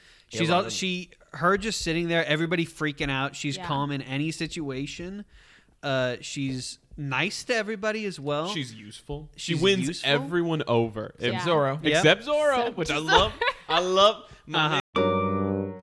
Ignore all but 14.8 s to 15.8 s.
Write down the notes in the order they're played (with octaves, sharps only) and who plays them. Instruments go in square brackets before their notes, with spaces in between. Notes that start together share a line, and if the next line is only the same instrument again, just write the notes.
[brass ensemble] G2 [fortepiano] F#3 C#4 [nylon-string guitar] A#4 [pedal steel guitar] D6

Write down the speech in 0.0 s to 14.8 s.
Yeah, She's all, Robin- she her just sitting there, everybody freaking out. She's Yeah. calm in any situation. Uh, she's nice to everybody as well. She's useful. She She's wins useful? everyone over. Yeah. If- Zoro. Yeah. Except Zoro, Except which I love. I love my Uh-huh.